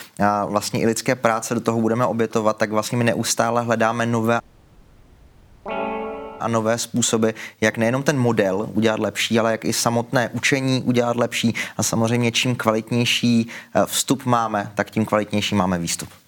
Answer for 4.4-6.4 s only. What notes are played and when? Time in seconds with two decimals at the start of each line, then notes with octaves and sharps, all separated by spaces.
5.66 G3
5.68 A3
5.71 C#4